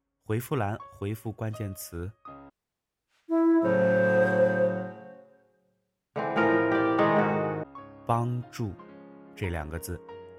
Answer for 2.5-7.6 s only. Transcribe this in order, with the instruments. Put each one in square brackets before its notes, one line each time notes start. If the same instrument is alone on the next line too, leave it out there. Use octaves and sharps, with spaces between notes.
[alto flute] E4
[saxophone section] A2 C#3 F#3 [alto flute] C5
[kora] D3 E3 C4
A2 E3 F3 A#4
G4 D5
D#3 G#3 A4 D#5
G#2 F#4